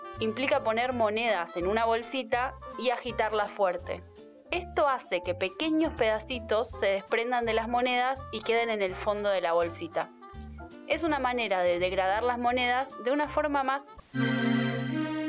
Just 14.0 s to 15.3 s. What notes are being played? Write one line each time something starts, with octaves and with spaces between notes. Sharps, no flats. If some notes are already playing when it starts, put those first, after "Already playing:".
C3 A#3 C4 G6 B6
D#4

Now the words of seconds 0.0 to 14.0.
implica poner monedas en una bolsita y agitarlas fuerte. Esto hace que pequeños pedacitos se desprendan de las monedas y queden en el fondo de la bolsita. Es una manera de degradar las monedas de una forma más